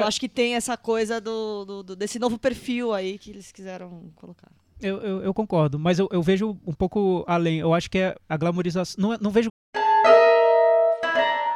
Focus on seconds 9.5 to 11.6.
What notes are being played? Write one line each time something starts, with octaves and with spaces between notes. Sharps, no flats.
G#4 A5
A#4 D#5 E5
E4
D4 A#5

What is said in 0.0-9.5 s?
eu acho que tem essa coisa do, do- do- desse novo perfil aí que eles quiseram colocar. Eu, eu, eu concordo, mas eu, eu vejo um pouco além. Eu acho que é a glamorização. Não, é- não vejo